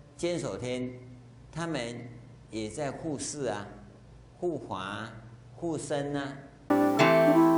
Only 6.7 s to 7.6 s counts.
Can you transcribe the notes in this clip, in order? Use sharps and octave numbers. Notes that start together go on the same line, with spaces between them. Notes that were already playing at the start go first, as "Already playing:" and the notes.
Already playing: A2 G3 C4 D4 G4
E3 A3 C4 G4
D4
E4